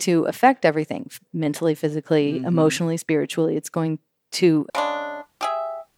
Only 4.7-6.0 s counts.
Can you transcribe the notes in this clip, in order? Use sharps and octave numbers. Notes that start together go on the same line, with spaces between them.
C#3 G#3 D4
G4 G#4 E5